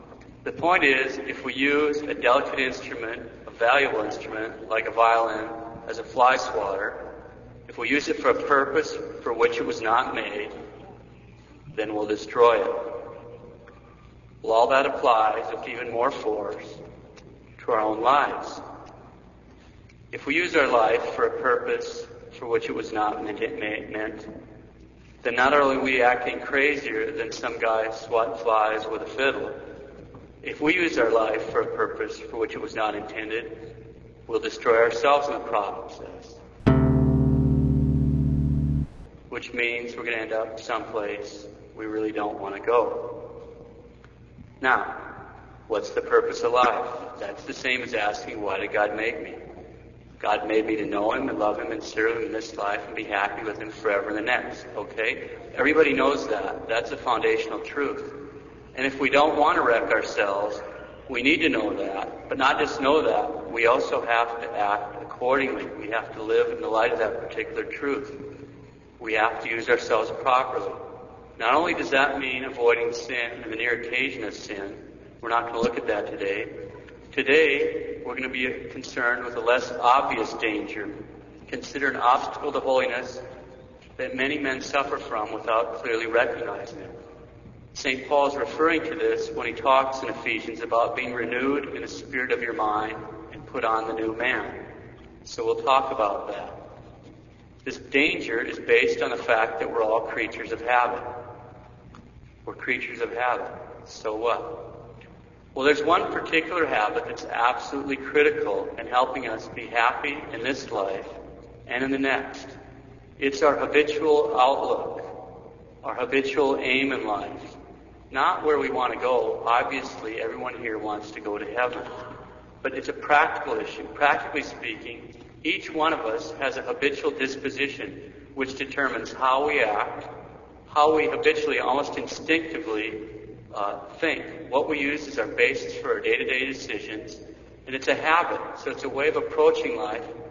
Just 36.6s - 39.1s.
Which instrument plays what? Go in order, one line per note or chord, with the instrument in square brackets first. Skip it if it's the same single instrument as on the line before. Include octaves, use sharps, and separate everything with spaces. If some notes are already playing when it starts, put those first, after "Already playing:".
[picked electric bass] D2 C3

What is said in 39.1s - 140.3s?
which means we're going to end up someplace we really don't want to go. Now, what's the purpose of life? That's the same as asking, why did God make me? God made me to know Him and love Him and serve Him in this life and be happy with Him forever in the next. Okay? Everybody knows that. That's a foundational truth. And if we don't want to wreck ourselves, we need to know that, but not just know that, we also have to act accordingly. We have to live in the light of that particular truth. We have to use ourselves properly. Not only does that mean avoiding sin and the near occasion of sin, we're not going to look at that today. Today, we're going to be concerned with a less obvious danger. Consider an obstacle to holiness that many men suffer from without clearly recognizing it. St. Paul is referring to this when he talks in Ephesians about being renewed in the spirit of your mind and put on the new man. So we'll talk about that. This danger is based on the fact that we're all creatures of habit. We're creatures of habit. So what? Well, there's one particular habit that's absolutely critical in helping us be happy in this life and in the next. It's our habitual outlook, our habitual aim in life not where we want to go. Obviously, everyone here wants to go to heaven. But it's a practical issue. Practically speaking, each one of us has a habitual disposition which determines how we act, how we habitually, almost instinctively, uh, think. What we use as our basis for our day-to-day decisions. And it's a habit. So it's a way of approaching life